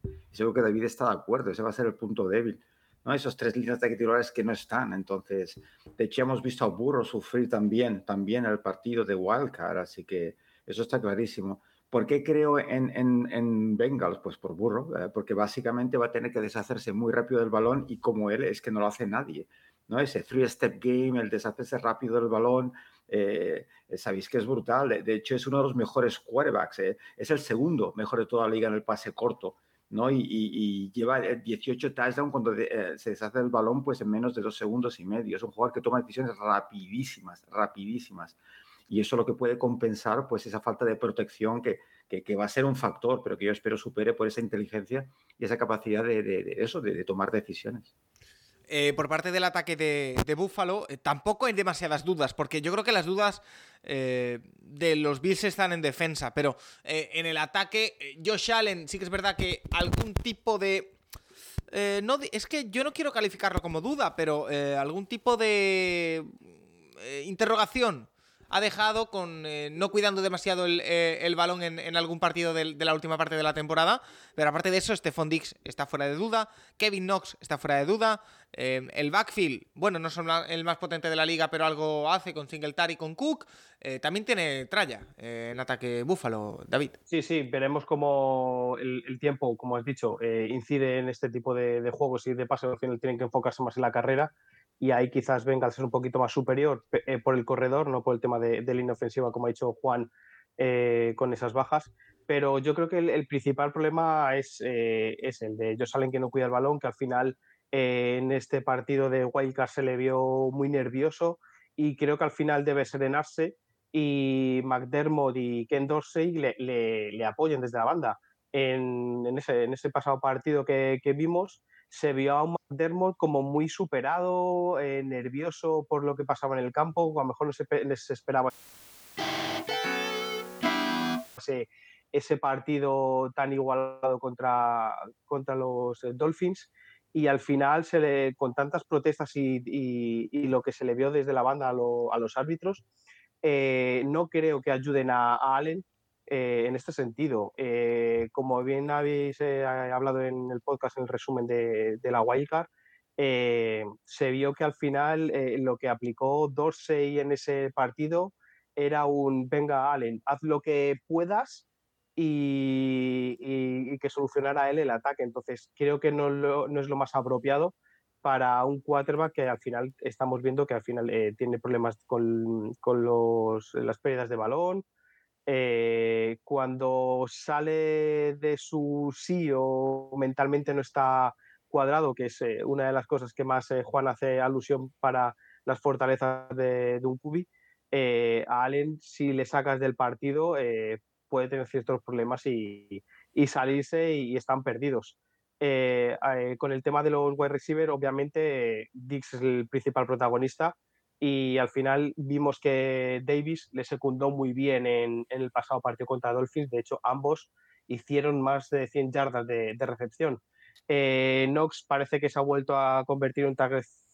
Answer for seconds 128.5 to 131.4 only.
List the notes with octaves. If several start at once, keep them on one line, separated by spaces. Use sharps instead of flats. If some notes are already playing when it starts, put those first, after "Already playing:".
D#4 E4 G4
A4 B4 F#5 G5
F#3 B3 C#4
G3 B3 D4 E4 E5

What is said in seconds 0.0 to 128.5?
Y seguro que David está de acuerdo, ese va a ser el punto débil. ¿No? Esos tres líneas de titulares que no están. Entonces, de hecho, hemos visto a Burro sufrir también, también el partido de Wildcard, así que eso está clarísimo. ¿Por qué creo en, en, en Bengals? Pues por Burro, eh, porque básicamente va a tener que deshacerse muy rápido del balón y como él es que no lo hace nadie. ¿no? Ese three-step game, el deshacerse rápido del balón, eh, sabéis que es brutal. De, hecho, es uno de los mejores quarterbacks. Eh. Es el segundo mejor de toda la liga en el pase corto. ¿No? Y, lleva 18 touchdowns cuando se deshace el balón pues en menos de dos segundos y medio. Es un jugador que toma decisiones rapidísimas, rapidísimas y eso lo que puede compensar pues esa falta de protección que, que, va a ser un factor, pero que yo espero supere por esa inteligencia y esa capacidad de, eso, de, tomar decisiones. Eh, por parte del ataque de, de Buffalo, eh, tampoco hay demasiadas dudas, porque yo creo que las dudas eh, de los Bills están en defensa, pero en el ataque, Josh Allen sí que es verdad que algún tipo de... es que yo no quiero calificarlo como duda, pero algún tipo de interrogación ha dejado con eh, no cuidando demasiado el, eh, balón en, algún partido de, la última parte de la temporada. Pero aparte de eso, Stephon Dix está fuera de duda, Kevin Knox está fuera de duda, eh, el backfield, bueno, no son el más potente de la liga, pero algo hace con Singletary y con Cook. también tiene tralla en ataque Búfalo, David. Sí, sí, veremos cómo el, tiempo, como has dicho, incide en este tipo de, de juegos y de paso al final tienen que enfocarse más en la carrera y ahí quizás venga a ser un poquito más superior eh, por el corredor, no por el tema de, de línea ofensiva, como ha dicho Juan, eh, con esas bajas. Pero yo creo que el, principal problema es, eh, es, el de Josh Allen que no cuida el balón, que al final en este partido de Wildcard se le vio muy nervioso y creo que al final debe serenarse y McDermott y Ken Dorsey le, le, apoyen desde la banda. En, ese, pasado partido que vimos, se vio a un McDermott como muy superado, eh, nervioso por lo que pasaba en el campo, a lo mejor no se, les esperaba